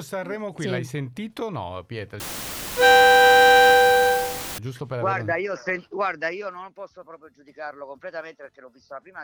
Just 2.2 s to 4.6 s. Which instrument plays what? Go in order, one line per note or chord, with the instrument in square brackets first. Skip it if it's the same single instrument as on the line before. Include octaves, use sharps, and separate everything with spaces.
[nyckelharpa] B4 G5